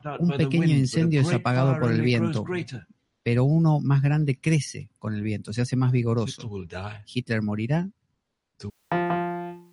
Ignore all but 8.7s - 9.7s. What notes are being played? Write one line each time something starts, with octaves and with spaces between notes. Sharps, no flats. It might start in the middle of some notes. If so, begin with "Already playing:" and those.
F3
F3